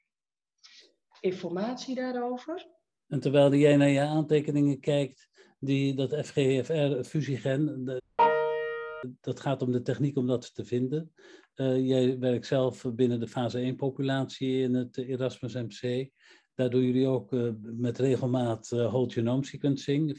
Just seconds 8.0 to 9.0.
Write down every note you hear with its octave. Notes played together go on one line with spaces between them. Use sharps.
A#4 D#5 A#5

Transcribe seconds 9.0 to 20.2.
dat gaat om de techniek om dat te vinden. Uh, jij werkt zelf binnen de fase 1-populatie in het Erasmus MC. Daar doen jullie ook uh, met regelmaat uh, whole genome sequencing.